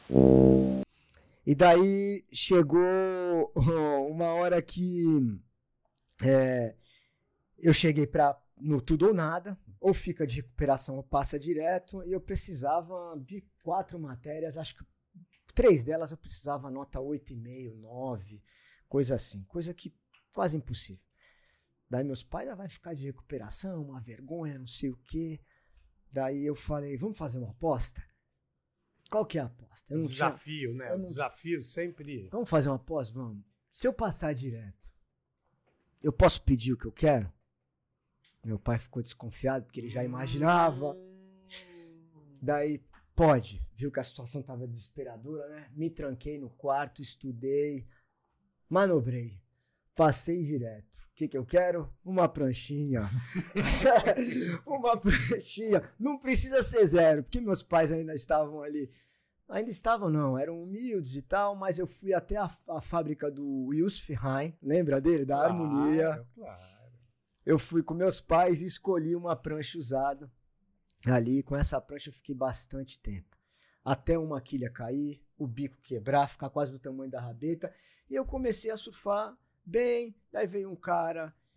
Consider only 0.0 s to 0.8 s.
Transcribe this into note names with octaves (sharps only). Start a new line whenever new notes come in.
C2